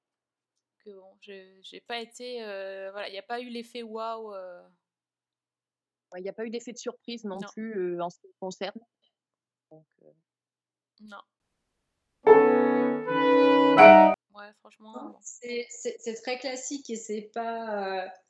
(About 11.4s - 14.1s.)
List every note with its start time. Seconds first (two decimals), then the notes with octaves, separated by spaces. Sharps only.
12.27 D#3 B3 C#4 A4
13.08 D#3 C#4 B4
13.77 G3 D#4 E5 F#5 D7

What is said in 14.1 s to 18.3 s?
ouais, franchement. C'est très classique et c'est pas, euh,